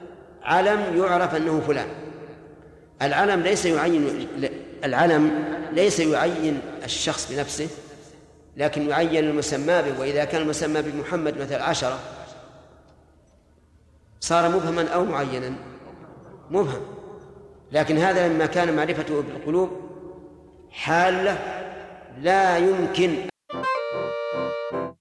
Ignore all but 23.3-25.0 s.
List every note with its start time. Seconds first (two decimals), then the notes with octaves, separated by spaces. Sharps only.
23.50 F2 C3 E3 G3 D5
23.63 C5
23.75 A#4 D5
23.91 F2 C3 E3 G3
24.31 F2 C3 E3 G3
24.71 F2 C3 E3 G3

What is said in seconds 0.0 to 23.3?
علم يعرف أنه فلان. العلم ليس يعين العلم ليس يعين الشخص بنفسه لكن يعين المسمى به. وإذا كان المسمى بمحمد مثل عشرة صار مبهما أو معينا. مبهم. لكن هذا لما كان معرفته بالقلوب حالة لا يمكن